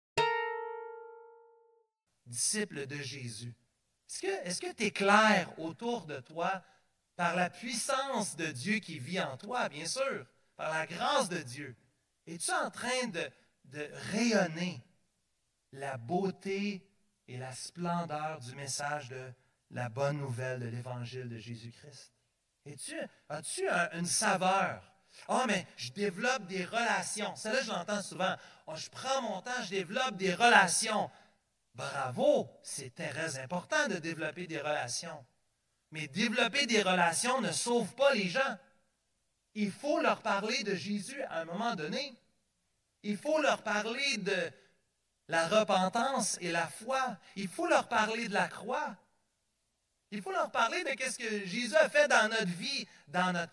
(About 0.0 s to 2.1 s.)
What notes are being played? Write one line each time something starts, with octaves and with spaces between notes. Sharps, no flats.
A4 A#4 A#5